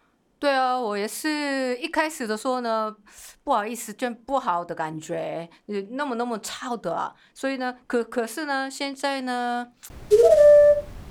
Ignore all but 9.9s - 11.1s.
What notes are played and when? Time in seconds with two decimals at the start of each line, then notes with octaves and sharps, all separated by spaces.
10.11 G#4
10.18 A#4
10.24 E5
10.30 D#5
10.37 D5